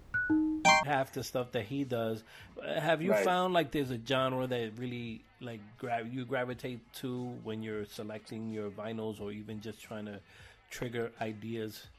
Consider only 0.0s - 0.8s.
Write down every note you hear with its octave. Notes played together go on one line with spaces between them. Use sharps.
F#6
D#4
D#5 G5 A#5 C6 C#6